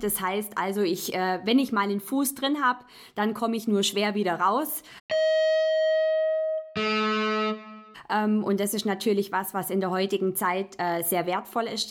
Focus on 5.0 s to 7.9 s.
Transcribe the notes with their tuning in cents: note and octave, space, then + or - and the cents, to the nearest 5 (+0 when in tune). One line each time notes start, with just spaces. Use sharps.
D#5 +30
A3 -40